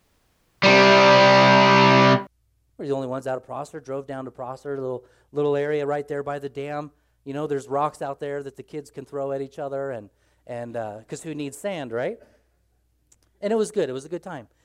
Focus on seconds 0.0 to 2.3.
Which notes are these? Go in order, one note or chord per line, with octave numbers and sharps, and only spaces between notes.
C3 G3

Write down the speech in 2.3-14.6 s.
We're the only ones out of Prosser. Drove down to Prosser, little, little area right there by the dam. You know, there's rocks out there that the kids can throw at each other, and and because uh, who needs sand, right? And it was good. It was a good time.